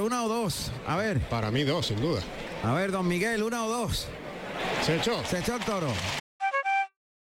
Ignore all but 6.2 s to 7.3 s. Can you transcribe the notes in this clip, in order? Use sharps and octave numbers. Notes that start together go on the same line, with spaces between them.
G5
C#5
G5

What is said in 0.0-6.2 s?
¿Una o dos? A ver, Para mí dos, sin duda. a ver, don Miguel, ¿una o dos? Se echó. Se echó el toro.